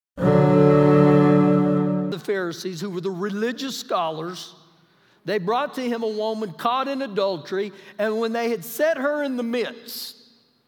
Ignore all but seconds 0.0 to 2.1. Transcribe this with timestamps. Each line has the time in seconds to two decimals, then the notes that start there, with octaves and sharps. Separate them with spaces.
0.19 D3 F#3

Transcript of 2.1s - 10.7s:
the Pharisees, who were the religious scholars, they brought to him a woman caught in adultery, and when they had set her in the midst,